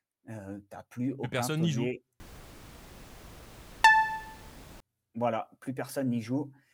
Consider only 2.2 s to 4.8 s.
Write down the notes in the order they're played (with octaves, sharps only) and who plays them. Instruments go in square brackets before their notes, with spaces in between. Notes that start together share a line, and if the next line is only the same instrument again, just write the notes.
[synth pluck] A5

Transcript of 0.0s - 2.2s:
euh, tu n'as plus, plus personne n'y joue.